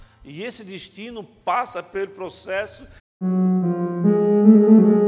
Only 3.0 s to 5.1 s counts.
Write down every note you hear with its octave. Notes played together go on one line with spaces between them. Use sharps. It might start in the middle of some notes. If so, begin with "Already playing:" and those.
F#3
F3
G#3
A3
G#3
A3
F#3
G#3